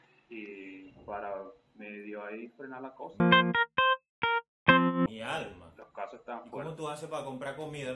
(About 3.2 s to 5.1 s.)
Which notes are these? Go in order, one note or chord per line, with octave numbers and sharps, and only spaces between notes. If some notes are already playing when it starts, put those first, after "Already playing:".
Already playing: F3 A#3
C5
A#4
C5
A#4
F3 C4 C5